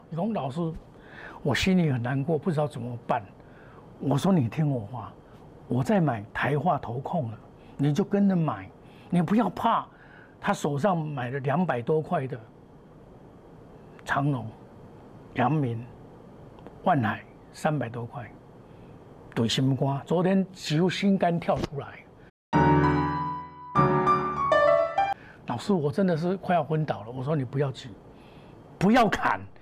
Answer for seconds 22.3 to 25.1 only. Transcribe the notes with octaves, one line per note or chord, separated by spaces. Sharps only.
E2 D3 F#3 A#5
B5
D2 C#3 F#3 D6
D6
C#6
D5
E5
G5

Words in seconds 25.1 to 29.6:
老师，我真的是快要昏倒了。我说你不要急，不要砍，